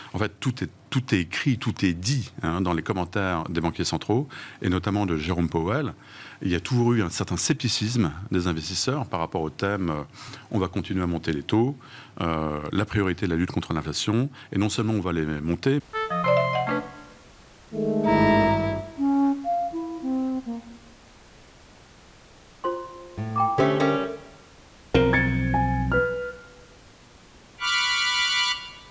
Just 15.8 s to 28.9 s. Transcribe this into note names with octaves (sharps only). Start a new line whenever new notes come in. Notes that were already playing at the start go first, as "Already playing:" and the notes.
A4
F3 D#5
C3 C5 D5 C6
E5
D#5 F#5
A3 C#4 D4 B4
D#3 G#3 A3
G#1 G2 E4 A#5
C#4
F5
E4
C4
A#3
F4 C5 C6
A2
G5 A#5 D6
D3 A3 C#4 G4 A4 C5
G3 C#4 A4 A#4 E5
B1 F3 C4 A#4
G#6 A6 C#7
G#5
B4 F6
B5 C#6 D6 F6 F#6